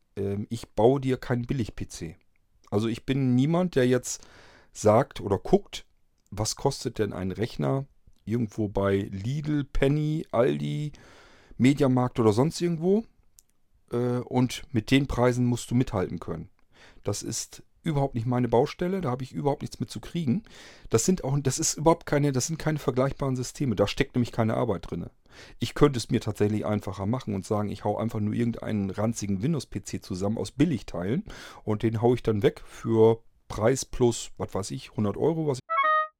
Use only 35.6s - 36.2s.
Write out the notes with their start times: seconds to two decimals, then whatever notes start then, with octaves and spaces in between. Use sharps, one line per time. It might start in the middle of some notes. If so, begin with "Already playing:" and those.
35.70 E5
35.77 C#6
35.84 D#5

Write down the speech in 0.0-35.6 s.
Ähm, ich baue dir keinen Billig-PC. Also ich bin niemand, der jetzt sagt oder guckt, was kostet denn ein Rechner irgendwo bei Lidl, Penny, Aldi, Mediamarkt oder sonst irgendwo. Äh, und mit den Preisen musst du mithalten können. Das ist überhaupt nicht meine Baustelle, da habe ich überhaupt nichts mit zu kriegen. Das sind auch, das ist überhaupt keine, das sind keine vergleichbaren Systeme. Da steckt nämlich keine Arbeit drin. Ich könnte es mir tatsächlich einfacher machen und sagen, ich hau einfach nur irgendeinen ranzigen Windows-PC zusammen aus Billigteilen und den haue ich dann weg für Preis plus, was weiß ich, 100 Euro, was